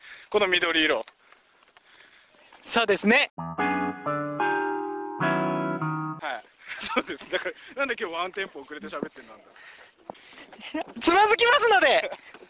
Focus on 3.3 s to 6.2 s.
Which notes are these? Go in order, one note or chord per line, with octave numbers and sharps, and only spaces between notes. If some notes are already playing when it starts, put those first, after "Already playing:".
E2
F#2 B3 C#4 D4 G#4 G#5
D3 D5
D#4 F4 G4 G#5
D#3 F#3 B3 C#4 E4
D#3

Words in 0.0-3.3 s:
この緑色。そうですね。